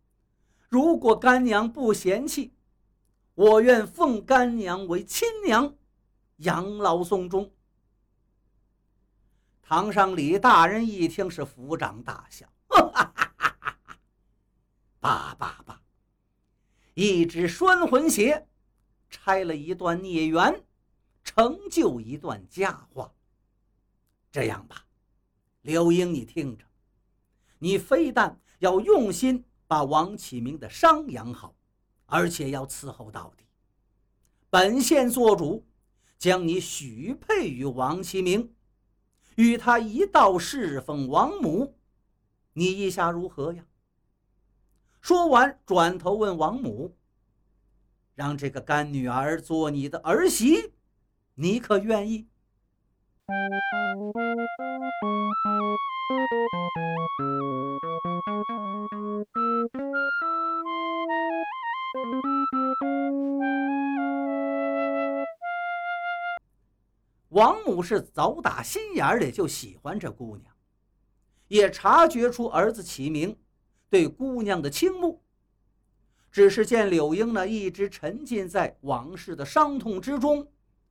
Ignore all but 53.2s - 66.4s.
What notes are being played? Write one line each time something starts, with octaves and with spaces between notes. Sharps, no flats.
G3 G5
G5
G#3 F5
G3
G#3
A#3 F5
F5
C4 F5
F5
G#3 C#6
E6
G#3
C#6
C6
C4
A#5
A#3
C6
F3
E3 G#5
C#6
C#3 E6
C#6
C3
C#3
E3
F3
G#3
A#3
G#3
G3
G#3
G#3
A#3 E6
C4
C#4
F6
E4 E6
C6
A#5
G#5
C6
A#5
C6
C4 C6
A#3
C4
C#4 E6
C4 E6
C#4 F5
G5
G#5
F5
E5
F5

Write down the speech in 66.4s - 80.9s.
王母是早打心眼里就喜欢这姑娘，也察觉出儿子启明对姑娘的倾慕。只是见柳英呢一直沉浸在往事的伤痛之中，